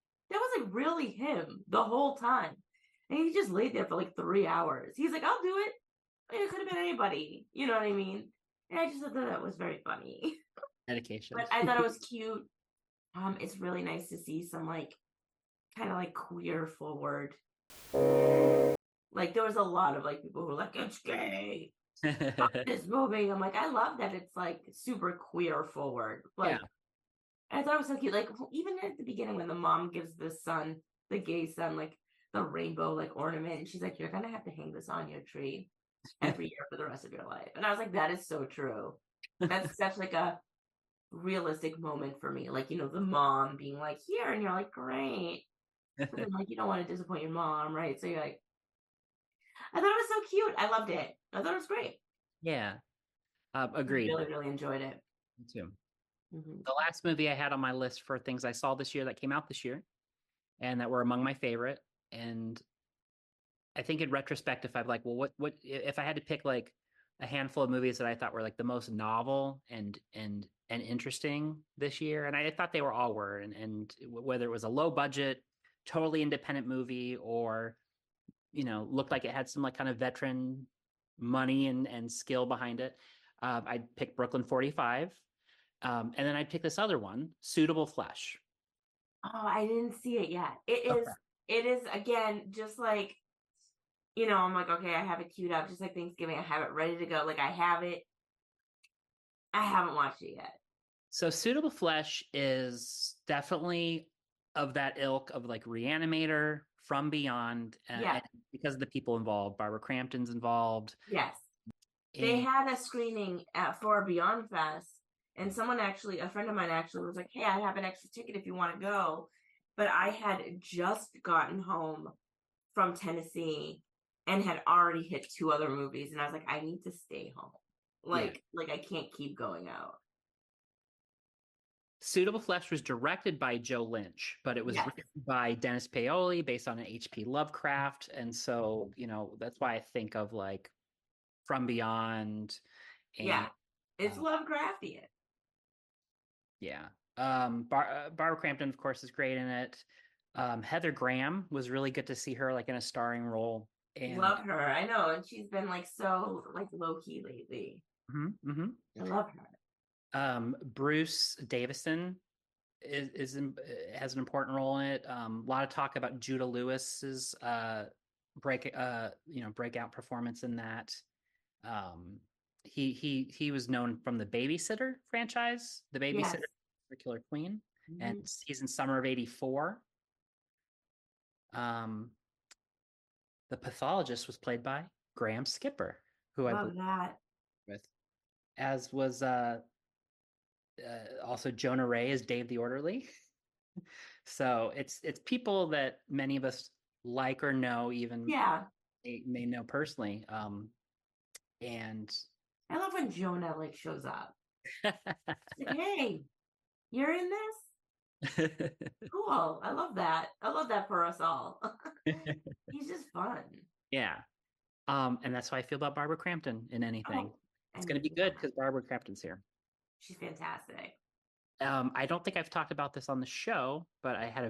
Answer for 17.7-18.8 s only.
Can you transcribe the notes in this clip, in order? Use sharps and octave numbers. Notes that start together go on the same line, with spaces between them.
C#2 C#3 C4 D#4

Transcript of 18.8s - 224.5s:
Like there was a lot of like people who were like, it's gay. This movie. I'm like, I love that it's like super queer forward. Like Yeah. I thought it was so cute. Like even at the beginning when the mom gives the son, the gay son, like the rainbow like ornament, and she's like, You're gonna have to hang this on your tree every year for the rest of your life. And I was like, That is so true. That's such like a realistic moment for me. Like, you know, the mom being like, Here, and you're like, Great. Then, like you don't want to disappoint your mom, right? So you're like, I thought it was so cute. I loved it. I thought it was great. yeah. Uh, agreed. Really, really enjoyed it. Me too. Mhm. the last movie I had on my list for things I saw this year that came out this year and that were among my favorite. And I think in retrospect, if I'm like, well, what, what, if I had to pick like a handful of movies that I thought were like the most novel and, and, and interesting this year. And I thought they were all were. And, and whether it was a low budget, totally independent movie or, you know, looked like it had some like kind of veteran money and, and skill behind it. Uh, I'd pick Brooklyn 45. Um, and then I'd pick this other one, Suitable Flesh. Oh, I didn't see it yet. It is. Okay. It is again just like, you know. I'm like, okay, I have it queued up, just like Thanksgiving. I have it ready to go. Like I have it. I haven't watched it yet. So Suitable Flesh is definitely of that ilk of like Reanimator, From Beyond, uh, Yeah. because of the people involved. Barbara Crampton's involved. Yes, they had a screening at for Beyond Fest, and someone actually, a friend of mine actually was like, "Hey, I have an extra ticket if you want to go." But I had just gotten home from Tennessee, and had already hit two other movies, and I was like, I need to stay home. Like, like I can't keep going out. Suitable Flesh was directed by Joe Lynch, but it was Yes. written by Dennis Paoli based on an H.P. Lovecraft. And so, you know, that's why I think of like From Beyond. And, yeah, it's uh, Lovecraftian. Yeah. Um, Bar- uh, Barbara Crampton, of course, is great in it. Um, Heather Graham was really good to see her like in a starring role. And love her. I know, and she's been like so like low key lately. Mhm, mhm. I love her. Um, Bruce Davison is, is in- uh, has an important role in it. Um, a lot of talk about Judah Lewis's uh break uh you know breakout performance in that. Um, he he he was known from the Babysitter franchise, the Babysitter, Yes. the Killer Queen, Mhm. and he's in Summer of '84. Um, the pathologist was played by Graham Skipper, who I love believe that. with, as was uh, uh, also Jonah Ray is Dave the Orderly. so it's it's people that many of us like or know, even Yeah, may, may know personally. Um, and I love when Jonah like shows up. Like, hey, you're in this. Cool. I love that. I love that for us all. He's just fun. yeah, um, and that's how I feel about Barbara Crampton in anything. Oh, it's going to be good because Barbara Crampton's here. She's fantastic. Um, I don't think I've talked about this on the show, but I had a